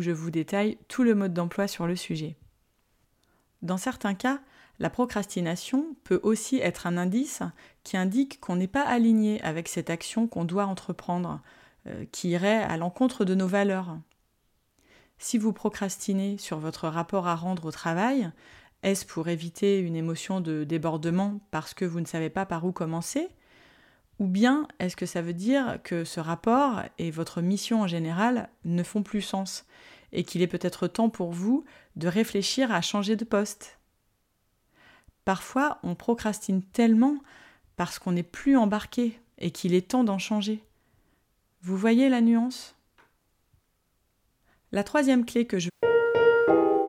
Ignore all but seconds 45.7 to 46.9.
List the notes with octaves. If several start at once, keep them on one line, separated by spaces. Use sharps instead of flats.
A#4
A#4
E4 G4 G#4 B4 D#5 G5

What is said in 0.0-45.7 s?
je vous détaille tout le mode d'emploi sur le sujet. Dans certains cas, la procrastination peut aussi être un indice qui indique qu'on n'est pas aligné avec cette action qu'on doit entreprendre, euh, qui irait à l'encontre de nos valeurs. Si vous procrastinez sur votre rapport à rendre au travail, est-ce pour éviter une émotion de débordement parce que vous ne savez pas par où commencer? Ou bien est-ce que ça veut dire que ce rapport et votre mission en général ne font plus sens et qu'il est peut-être temps pour vous de réfléchir à changer de poste? Parfois, on procrastine tellement parce qu'on n'est plus embarqué et qu'il est temps d'en changer. Vous voyez la nuance? La troisième clé que je